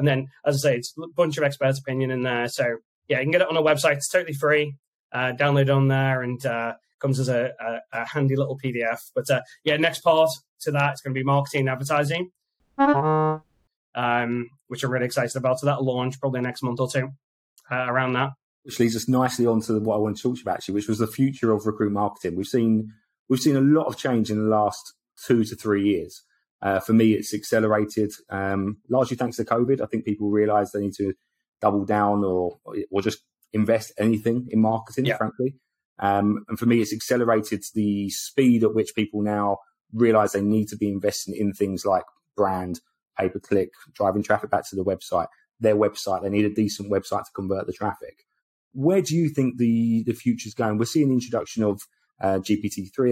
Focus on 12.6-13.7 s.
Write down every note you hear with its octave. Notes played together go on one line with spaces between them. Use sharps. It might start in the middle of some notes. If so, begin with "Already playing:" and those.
C#4
D4
C#3
D#3